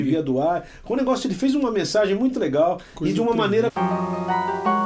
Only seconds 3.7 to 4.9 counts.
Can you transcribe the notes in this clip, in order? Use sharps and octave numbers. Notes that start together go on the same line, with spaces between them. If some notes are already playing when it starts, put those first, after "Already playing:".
F#2 F3 G4 G5 C#6
D#5
D#5
F#5 A#5 B5
G4
G#3 A#4 C#5 F#5 C#6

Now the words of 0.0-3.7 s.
devia doar. Com um negócio, ele fez uma mensagem muito legal Coisa e de uma maneira com